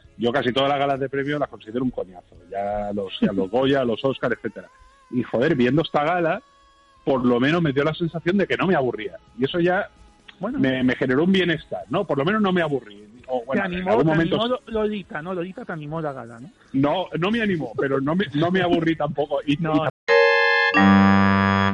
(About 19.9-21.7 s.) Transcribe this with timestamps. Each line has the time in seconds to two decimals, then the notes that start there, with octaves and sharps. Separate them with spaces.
20.08 A#4 C#5 G#5 A5 C6
20.74 G2 G3 D4 G#6